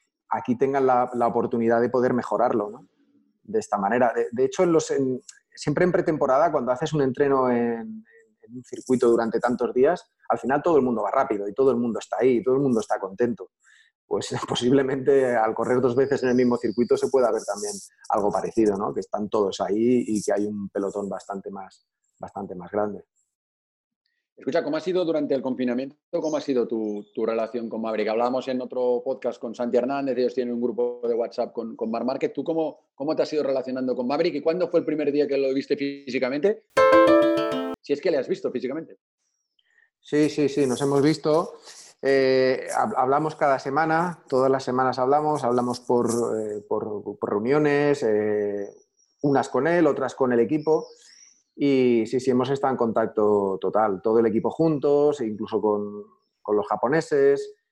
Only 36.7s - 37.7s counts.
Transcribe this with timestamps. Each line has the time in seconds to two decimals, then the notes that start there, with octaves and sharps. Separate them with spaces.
36.77 A4 C5
36.92 E4 C5
37.07 E4 D5
37.22 E4
37.37 A3
37.52 C4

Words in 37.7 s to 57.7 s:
Si es que le has visto físicamente. Sí, sí, sí, nos hemos visto. Eh, hablamos cada semana, todas las semanas hablamos, hablamos por, eh, reuniones, eh, unas con él, otras con el equipo. Y sí, sí, hemos estado en contacto total, todo el equipo juntos, incluso con, los japoneses.